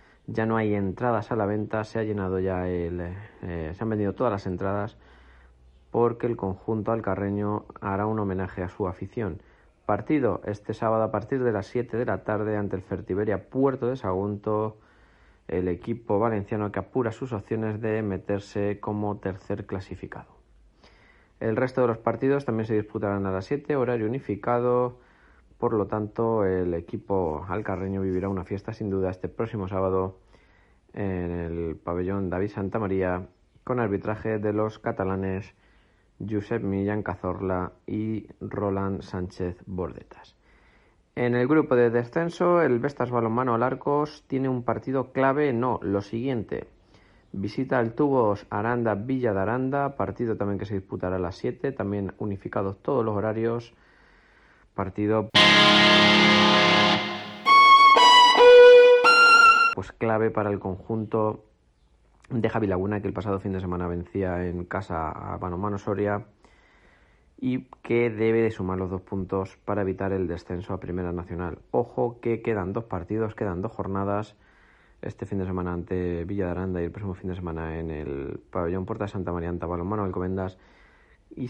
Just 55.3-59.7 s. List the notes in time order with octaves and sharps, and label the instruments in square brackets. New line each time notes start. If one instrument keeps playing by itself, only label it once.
[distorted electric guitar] G#2 F3 [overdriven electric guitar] G#3
[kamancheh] C#6
B5
B4
F6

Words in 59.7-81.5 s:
pues clave para el conjunto de Javi Laguna que el pasado fin de semana vencía en casa a Balonmano Soria y que debe de sumar los dos puntos para evitar el descenso a Primera Nacional. Ojo que quedan dos partidos, quedan dos jornadas este fin de semana ante Villa de Aranda y el próximo fin de semana en el pabellón Puerta de Santa María ante Balonmano Alcobendas y